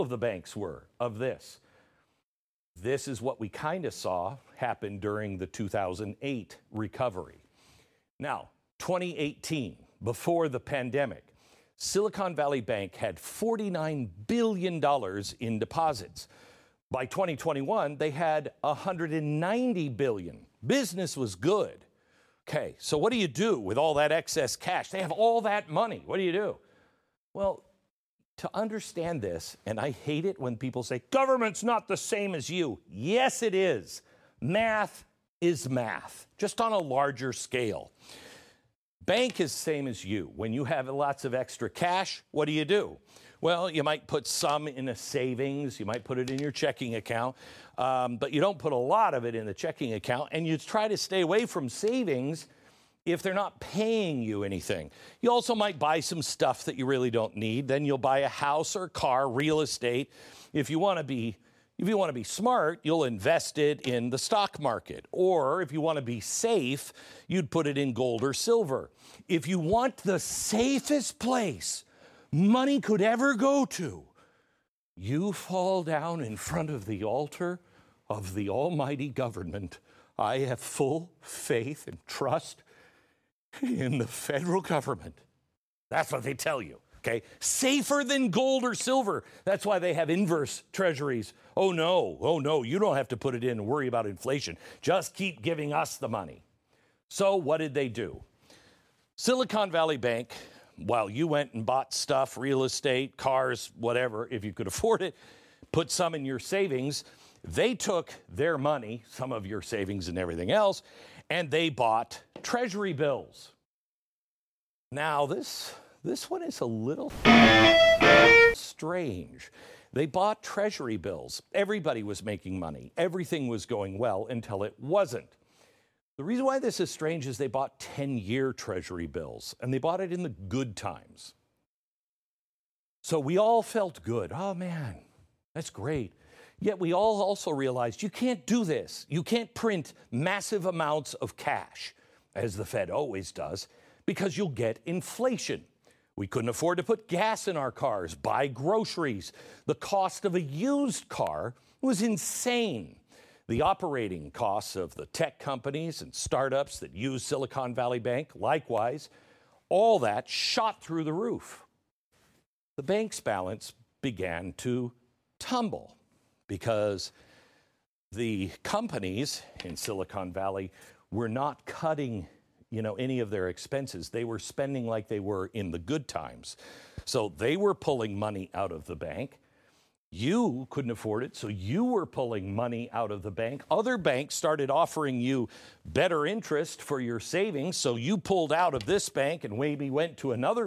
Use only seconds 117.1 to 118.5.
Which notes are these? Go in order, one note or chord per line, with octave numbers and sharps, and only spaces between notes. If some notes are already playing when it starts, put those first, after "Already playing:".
A#3 B3 D#4 G#4
E4 C#5
E5
E4 A4 C5 D5 F5
A#4